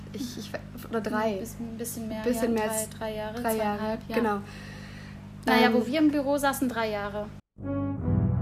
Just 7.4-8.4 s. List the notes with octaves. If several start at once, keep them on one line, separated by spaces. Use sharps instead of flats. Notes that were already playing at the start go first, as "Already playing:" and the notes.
G1 C#4
B1 E2 G2 E3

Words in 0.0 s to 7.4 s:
Ich, ich, oder drei. Ein bisschen, mehr. Bisschen ja, mehr drei, drei Jahre. Drei Jahre, ja. genau. Naja, ähm, wo wir im Büro saßen, drei Jahre.